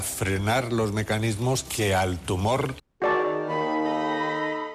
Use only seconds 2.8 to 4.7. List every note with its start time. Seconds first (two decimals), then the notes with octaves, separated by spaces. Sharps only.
3.02 D#3 F#4 G#4 D5 A5
3.48 D#2 D#3 B5
3.85 D#4 A4 D#5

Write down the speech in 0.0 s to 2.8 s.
frenar los mecanismos que al tumor